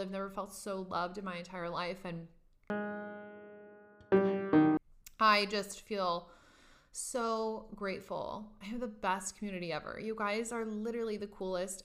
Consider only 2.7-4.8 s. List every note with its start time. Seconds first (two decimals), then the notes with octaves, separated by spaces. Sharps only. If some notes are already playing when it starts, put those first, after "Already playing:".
Already playing: G#3
4.12 G3
4.53 D#3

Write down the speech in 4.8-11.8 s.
I just feel so grateful. I have the best community ever. You guys are literally the coolest.